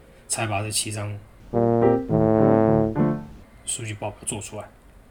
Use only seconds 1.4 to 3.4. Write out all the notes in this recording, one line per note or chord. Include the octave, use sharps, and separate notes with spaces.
A#2 G3
C4 G4 A#4
D#2 A2
D3 G3 C4
D2
D3 F3 A3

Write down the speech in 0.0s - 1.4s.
才把这七张